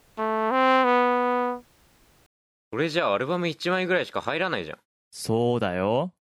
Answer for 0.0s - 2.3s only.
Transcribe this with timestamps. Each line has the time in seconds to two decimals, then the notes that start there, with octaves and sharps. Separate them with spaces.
0.18 A3
0.51 C4
0.84 B3